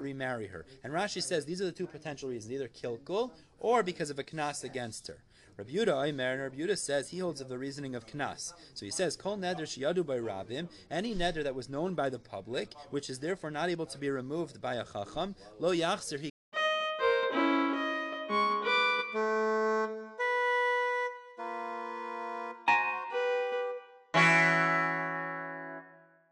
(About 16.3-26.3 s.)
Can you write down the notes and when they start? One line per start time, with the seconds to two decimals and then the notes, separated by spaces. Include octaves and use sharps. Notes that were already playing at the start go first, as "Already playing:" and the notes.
16.54 D#5
16.99 A#4 C5
17.32 C#4 E4
17.74 D#5
18.29 G#3 C#6
18.62 B4 D6
19.13 A3
20.19 B4
21.38 A#3 F4 B4
22.68 F#4 C5 G#5 A#5
23.11 G4 B4
24.14 E3 C#4 F#4